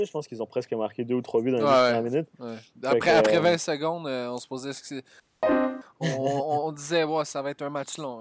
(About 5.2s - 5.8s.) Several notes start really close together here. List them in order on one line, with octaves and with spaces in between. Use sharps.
D#5 C5 D4 C4